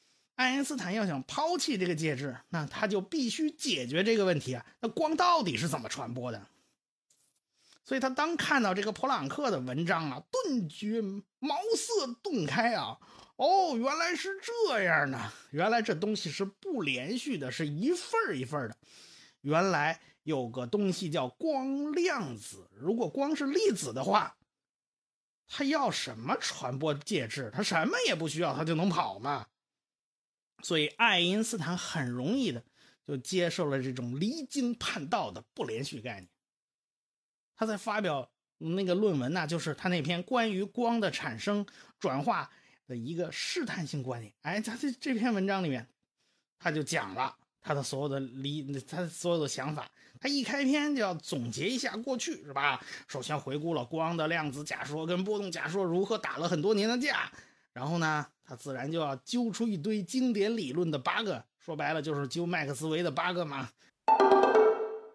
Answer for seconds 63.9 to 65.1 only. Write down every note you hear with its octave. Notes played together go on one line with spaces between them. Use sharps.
A5
G4
G4
C5
A4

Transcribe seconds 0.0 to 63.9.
爱因斯坦要想抛弃这个介质，那他就必须解决这个问题啊。那光到底是怎么传播的？所以他当看到这个普朗克的文章啊，顿觉茅塞顿开啊。哦，原来是这样呢，原来这东西是不连续的，是一份一份的。原来有个东西叫光量子，如果光是粒子的话。他要什么传播介质？他什么也不需要，他就能跑吗？所以爱因斯坦很容易的就接受了这种离经叛道的不连续概念。他在发表那个论文呢，就是他那篇关于光的产生转化的一个试探性观点。哎，他这这篇文章里面，他就讲了。他的所有的理，他所有的想法，他一开篇就要总结一下过去，是吧？首先回顾了光的量子假说跟波动假说如何打了很多年的架，然后呢，他自然就要揪出一堆经典理论的 bug，说白了就是揪麦克斯韦的 bug 嘛。